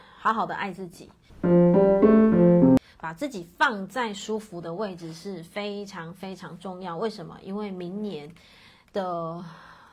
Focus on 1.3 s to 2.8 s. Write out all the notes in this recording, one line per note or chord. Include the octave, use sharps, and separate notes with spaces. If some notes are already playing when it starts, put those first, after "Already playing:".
F3
G3
A3
F3
C3